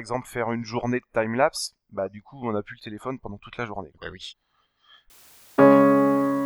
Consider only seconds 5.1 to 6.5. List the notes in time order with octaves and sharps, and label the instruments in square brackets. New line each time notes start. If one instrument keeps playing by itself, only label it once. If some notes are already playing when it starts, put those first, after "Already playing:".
[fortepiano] C#3 G#3 C#4